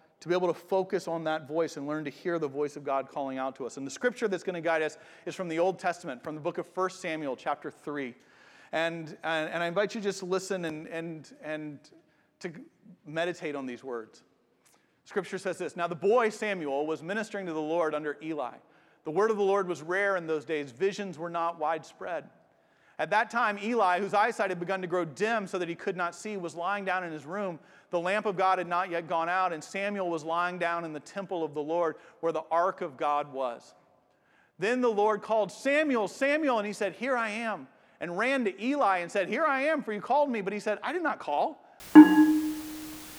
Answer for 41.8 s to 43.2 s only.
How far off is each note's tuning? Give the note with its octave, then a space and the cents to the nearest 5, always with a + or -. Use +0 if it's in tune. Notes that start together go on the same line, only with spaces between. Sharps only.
D#4 -15